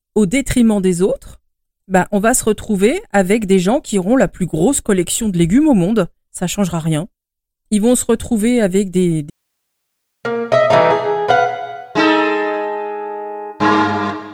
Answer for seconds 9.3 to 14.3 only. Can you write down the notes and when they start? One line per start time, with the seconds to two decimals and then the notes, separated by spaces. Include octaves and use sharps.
10.25 A#3
10.52 D#5 E5
10.70 E3 G3 A3 D#4
10.90 G#4
11.28 B4 F5 F#5
11.95 G#3 D#4 A4
13.60 G2 G#3 A#3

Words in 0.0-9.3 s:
au détriment des autres, bah, on va se retrouver avec des gens qui auront la plus grosse collection de légumes au monde. Ça changera rien. Ils vont se retrouver avec des,